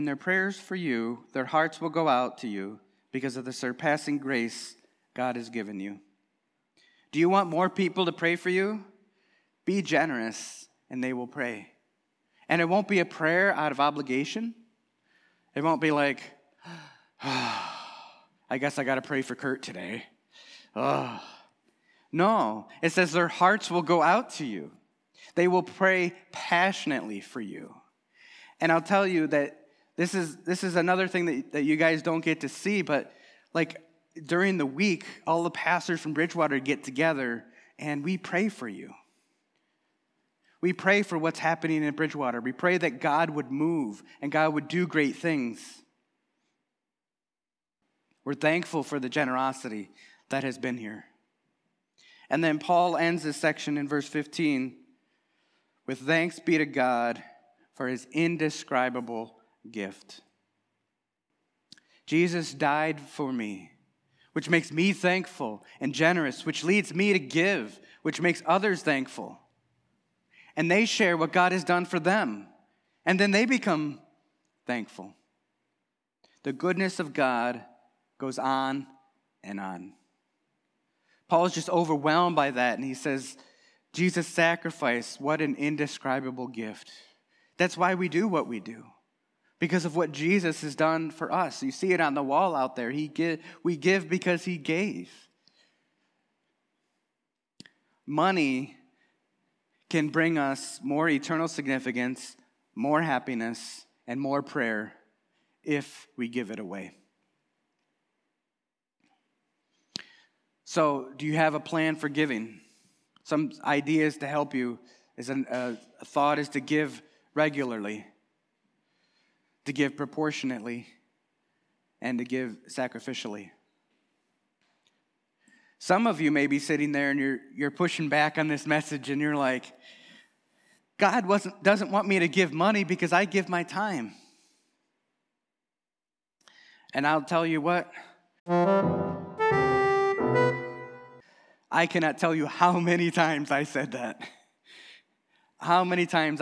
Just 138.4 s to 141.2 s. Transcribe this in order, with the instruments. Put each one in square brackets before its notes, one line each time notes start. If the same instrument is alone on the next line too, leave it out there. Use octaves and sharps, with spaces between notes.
[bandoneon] F3
G3
[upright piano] G1 F2 E3 G3 B3
[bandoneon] A4
[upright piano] E1 D2 C3 [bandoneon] G4
[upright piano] C2 B2 B3 F4 A4
[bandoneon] B4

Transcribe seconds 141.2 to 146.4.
I cannot tell you how many times I said that. How many times